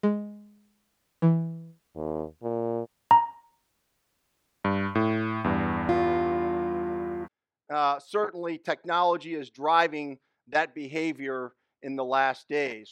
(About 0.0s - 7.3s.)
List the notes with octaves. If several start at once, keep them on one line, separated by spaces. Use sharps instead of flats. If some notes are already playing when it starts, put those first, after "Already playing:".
G#3
E3
D#2
A#2
A#5
G2
A2
E2 G2
F4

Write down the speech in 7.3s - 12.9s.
Uh, certainly, technology is driving that behavior in the last days.